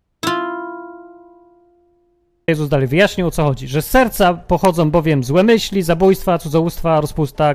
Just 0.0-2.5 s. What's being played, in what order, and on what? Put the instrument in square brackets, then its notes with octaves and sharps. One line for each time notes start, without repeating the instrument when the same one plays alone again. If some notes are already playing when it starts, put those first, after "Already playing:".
[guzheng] E4 F4